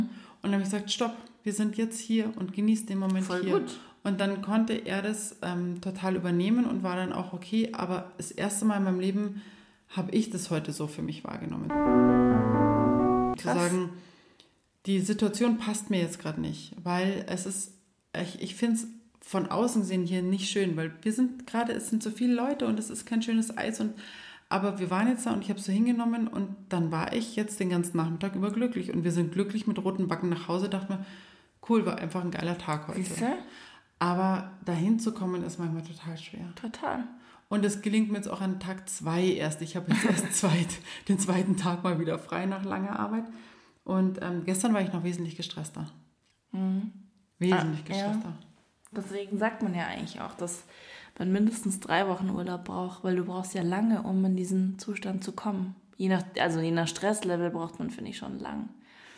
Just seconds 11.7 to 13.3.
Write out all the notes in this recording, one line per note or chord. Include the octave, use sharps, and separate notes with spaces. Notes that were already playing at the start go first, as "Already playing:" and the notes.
Already playing: D4
B2
B3
A2
D4
B2
F#4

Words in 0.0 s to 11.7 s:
Und dann habe ich gesagt, stopp, wir sind jetzt hier und genießt den Moment Voll hier. gut. Und dann konnte er das ähm, total übernehmen und war dann auch okay. Aber das erste Mal in meinem Leben habe ich das heute so für mich wahrgenommen.